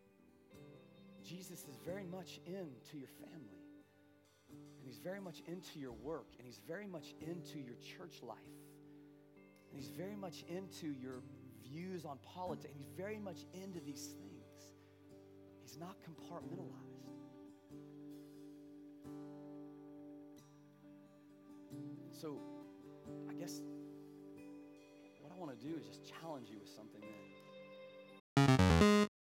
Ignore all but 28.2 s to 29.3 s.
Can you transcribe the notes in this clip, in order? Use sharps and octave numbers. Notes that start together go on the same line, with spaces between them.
C#3
C3
F#2
E2
G#3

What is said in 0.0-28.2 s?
Jesus is very much into your family. And he's very much into your work. And he's very much into your church life. And he's very much into your views on politics. And he's very much into these things. He's not compartmentalized. So, I guess what I want to do is just challenge you with something that,